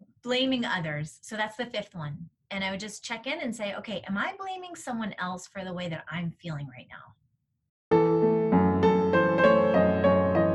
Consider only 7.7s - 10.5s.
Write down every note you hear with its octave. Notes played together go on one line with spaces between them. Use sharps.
E3 A4
A3
F#2
F#2 A4
E3 C5
C5
A3 C#5
F#2 D#5
F#2 C#5
E3 D#5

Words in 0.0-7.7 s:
blaming others. So that's the fifth one. And I would just check in and say, okay, am I blaming someone else for the way that I'm feeling right now?